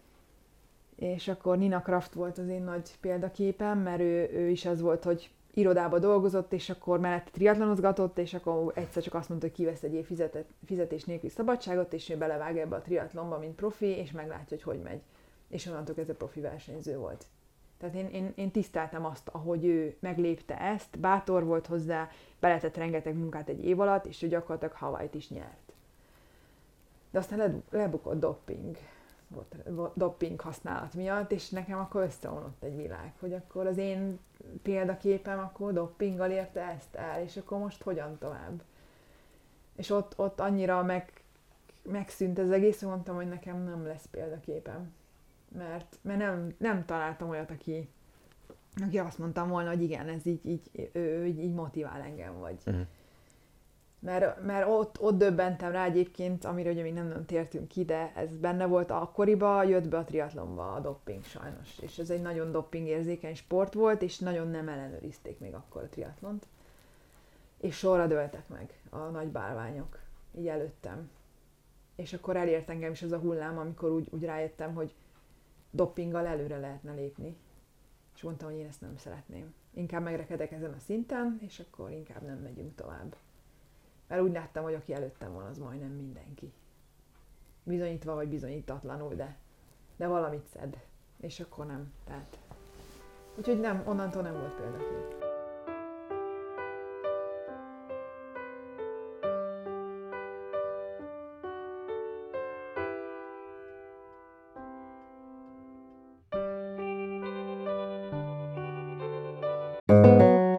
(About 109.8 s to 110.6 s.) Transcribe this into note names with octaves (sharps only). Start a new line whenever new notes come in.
G#2
B3
F#3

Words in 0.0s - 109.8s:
és akkor Nina Kraft volt az én nagy példaképem, mert ő, ő is az volt, hogy irodába dolgozott, és akkor mellett triatlonozgatott, és akkor egyszer csak azt mondta, hogy kivesz egy év fizetet, fizetés nélküli szabadságot, és ő belevág ebbe a triatlonba, mint profi, és meglátja, hogy hogy megy. És onnantól kezdve profi versenyző volt. Tehát én, én, én tiszteltem azt, ahogy ő meglépte ezt, bátor volt hozzá, beletett rengeteg munkát egy év alatt, és ő gyakorlatilag Hawaii-t is nyert. De aztán le, lebukott dopping volt doping használat miatt, és nekem akkor összeomlott egy világ, hogy akkor az én példaképem akkor doppinggal érte ezt el, és akkor most hogyan tovább. És ott, ott annyira meg, megszűnt ez egész, mondtam, hogy nekem nem lesz példaképem. Mert, mert nem, nem találtam olyat, aki, aki azt mondtam volna, hogy igen, ez így, így, ő, így, így motivál engem, vagy, uh-huh mert, mert ott, ott döbbentem rá egyébként, amire ugye még nem nagyon tértünk ki, de ez benne volt akkoriban, jött be a triatlonba a dopping sajnos, és ez egy nagyon dopping érzékeny sport volt, és nagyon nem ellenőrizték még akkor a triatlont, és sorra döltek meg a nagy bálványok, így előttem. És akkor elért engem is az a hullám, amikor úgy, úgy rájöttem, hogy doppinggal előre lehetne lépni. És mondtam, hogy én ezt nem szeretném. Inkább megrekedek ezen a szinten, és akkor inkább nem megyünk tovább. Mert úgy láttam, hogy aki előttem van, az majdnem mindenki. Bizonyítva vagy bizonyítatlanul, de, de valamit szed. És akkor nem. Tehát. Úgyhogy nem, onnantól nem volt példakép.